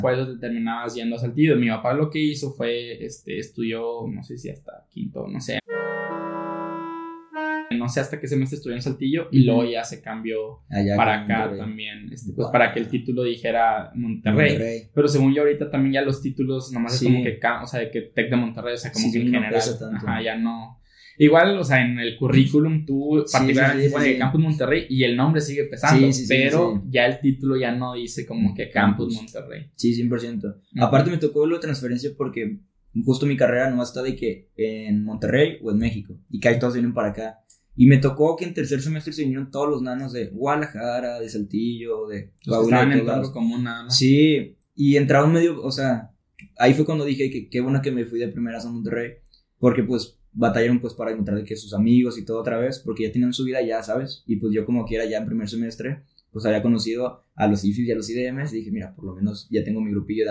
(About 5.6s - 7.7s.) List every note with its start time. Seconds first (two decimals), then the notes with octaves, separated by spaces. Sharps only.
5.69 C#3 E3 G3 A#4
6.10 E4
7.34 D#4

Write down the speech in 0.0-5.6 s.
por eso te terminabas yendo a Saltillo. Mi papá lo que hizo fue, este, estudió, no sé si hasta quinto, no sé,